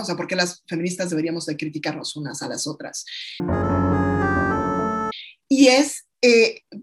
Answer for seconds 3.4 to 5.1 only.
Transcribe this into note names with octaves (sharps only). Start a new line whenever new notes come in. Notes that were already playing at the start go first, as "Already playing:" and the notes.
Already playing: D3 F3
F#1 G#4
A4
F#2
D3 G#4
F3
G4
F#1
A4
F#2
A3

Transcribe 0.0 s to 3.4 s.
O sea, ¿por qué las feministas deberíamos de criticarnos unas a las otras?